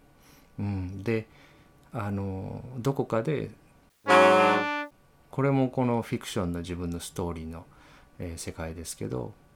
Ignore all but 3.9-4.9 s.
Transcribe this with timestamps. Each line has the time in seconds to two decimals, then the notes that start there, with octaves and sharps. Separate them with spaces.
4.08 G#2 F#3 C#4
4.39 D4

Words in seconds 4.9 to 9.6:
これもこのフィクションの自分のストーリーの、えー、世界ですけど